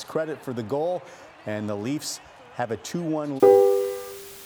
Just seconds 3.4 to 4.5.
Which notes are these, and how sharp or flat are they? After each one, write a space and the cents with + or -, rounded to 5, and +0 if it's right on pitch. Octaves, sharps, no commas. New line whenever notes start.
G4 +20 B4 +0